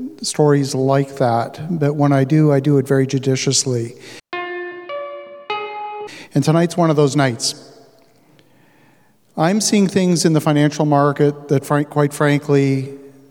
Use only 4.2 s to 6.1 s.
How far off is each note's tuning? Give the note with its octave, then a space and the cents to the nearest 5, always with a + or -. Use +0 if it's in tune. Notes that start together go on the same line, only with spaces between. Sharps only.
F4 +20
D5 -40
G#4 +15